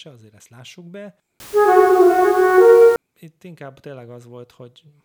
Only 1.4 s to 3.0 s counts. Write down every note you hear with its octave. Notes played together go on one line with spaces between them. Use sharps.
G#4
F#4
F#4
G#4
F#4
F4
F#4
G#4
F#4
A#4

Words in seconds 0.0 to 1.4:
se, azért ezt lássuk be.